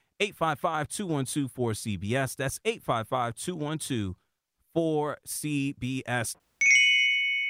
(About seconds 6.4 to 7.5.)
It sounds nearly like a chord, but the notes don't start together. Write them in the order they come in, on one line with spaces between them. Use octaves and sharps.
C#7 D#7 C7 F#7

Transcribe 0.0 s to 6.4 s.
855 212 4CBS. That's 855 212 4CBS.